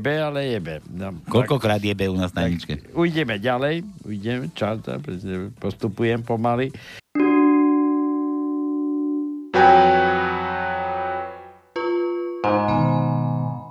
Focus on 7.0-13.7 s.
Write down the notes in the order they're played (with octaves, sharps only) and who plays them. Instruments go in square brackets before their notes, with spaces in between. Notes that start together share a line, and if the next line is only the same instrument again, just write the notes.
[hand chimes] D4 F#4
[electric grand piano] F2 F#3 F#4 B4 G5 G#5
[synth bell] F4 B4 C#6
[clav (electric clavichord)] G#2 [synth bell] D#4 C5
[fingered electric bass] B2 D#3 [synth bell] G#5 B5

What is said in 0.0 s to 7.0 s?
je B, ale je B. No, Koľkokrát tak, je B u nás na ničke? Ujdeme ďalej, ujdeme, čarta, postupujem pomaly.